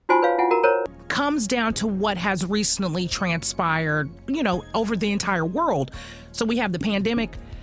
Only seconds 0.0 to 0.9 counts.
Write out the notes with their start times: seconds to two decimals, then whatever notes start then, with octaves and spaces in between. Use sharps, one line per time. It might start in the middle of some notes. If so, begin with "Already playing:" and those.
0.09 D#4 F4 F#4 C5 G#5 C6
0.22 B4 C#5 F5
0.38 E4 F4 F#5 G#5
0.51 F#4 A#4 A#5
0.63 A#4 C5 C#5 A#5